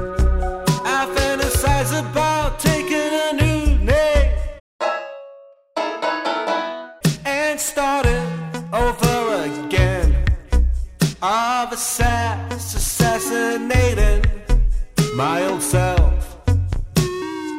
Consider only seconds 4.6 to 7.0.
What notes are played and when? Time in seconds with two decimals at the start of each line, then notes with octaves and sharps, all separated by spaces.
4.81 C#5 D#5 E5 G#5
5.76 A#3 E4 G#4 A4
6.02 D#4 E4 B4 C#5
6.25 A3 B3 E4 A4 A#4
6.47 B3 E4 F#4 G#5